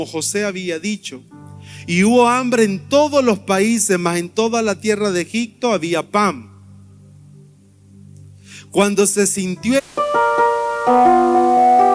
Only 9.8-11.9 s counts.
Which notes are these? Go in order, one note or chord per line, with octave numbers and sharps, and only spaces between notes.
D5
A#4
A#4
B3
F4
F#5
E5
G4